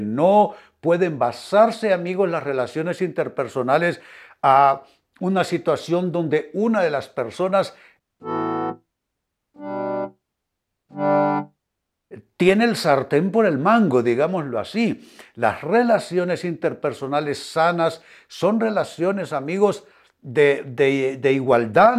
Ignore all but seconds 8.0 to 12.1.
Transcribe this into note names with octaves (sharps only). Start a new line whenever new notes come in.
A2 E3 B3 F#4 A4
B2 G3 D4
D3 G3 D4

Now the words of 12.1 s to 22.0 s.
tiene el sartén por el mango, digámoslo así. Las relaciones interpersonales sanas son relaciones, amigos, de, igualdad